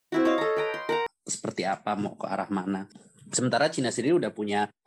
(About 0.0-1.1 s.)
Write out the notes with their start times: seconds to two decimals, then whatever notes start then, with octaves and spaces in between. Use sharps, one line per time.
0.12 C4 E4 F#4
0.25 C#5 D#5 F5
0.38 A4 A#5
0.56 B4 G5 A#5
0.74 C6
0.89 A#4 F#5 A#5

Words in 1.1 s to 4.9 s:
seperti apa mau ke arah mana. Sementara Cina sendiri udah punya